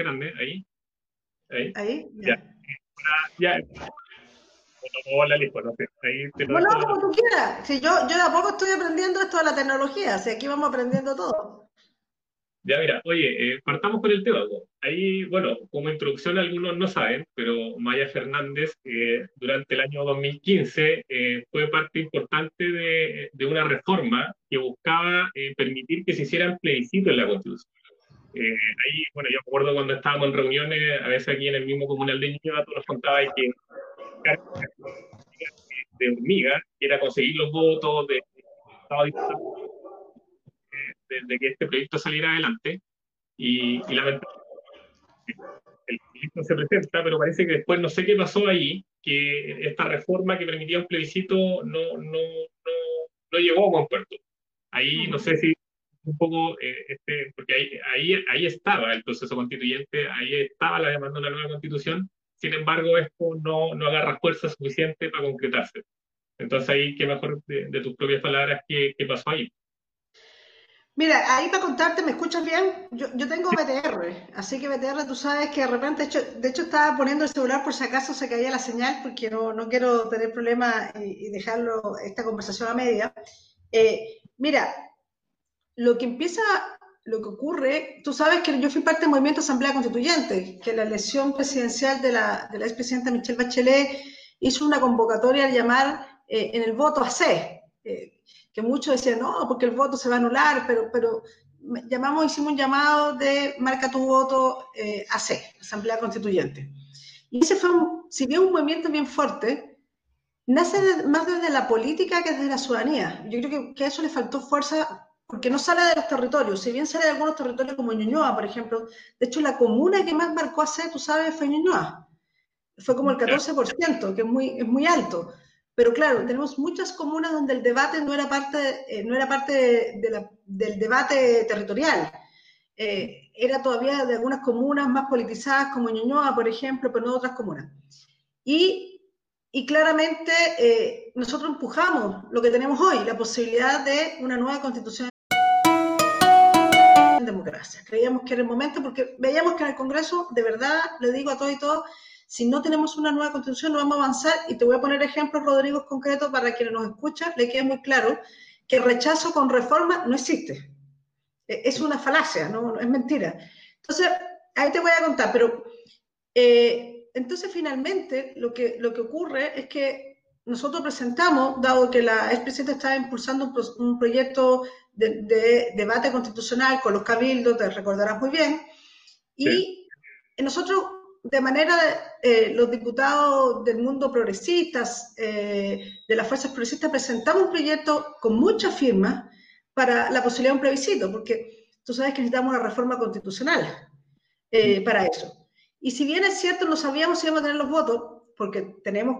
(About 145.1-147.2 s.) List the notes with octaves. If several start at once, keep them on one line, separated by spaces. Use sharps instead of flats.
F#5
E4
D#5
F#4
E4
F#5
D4